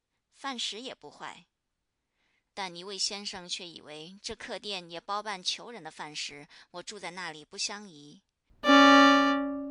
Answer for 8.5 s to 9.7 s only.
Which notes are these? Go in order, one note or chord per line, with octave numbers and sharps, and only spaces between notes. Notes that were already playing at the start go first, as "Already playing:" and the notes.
C#4 D5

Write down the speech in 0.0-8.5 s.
饭食也不坏。但一位先生却以为这客店也包办囚人的饭食，我住在那里不相宜，